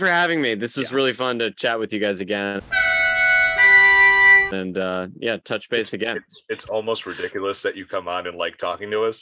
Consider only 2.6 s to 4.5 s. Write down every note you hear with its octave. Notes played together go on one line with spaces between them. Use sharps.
E5 F#5
G4 B5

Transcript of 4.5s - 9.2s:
and uh, yeah, touch base again. It's it's almost ridiculous that you come on and like talking to us.